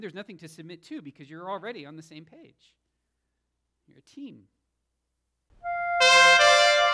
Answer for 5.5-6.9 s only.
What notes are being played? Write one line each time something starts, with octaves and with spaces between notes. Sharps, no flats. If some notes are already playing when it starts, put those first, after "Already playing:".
F5
C5
D5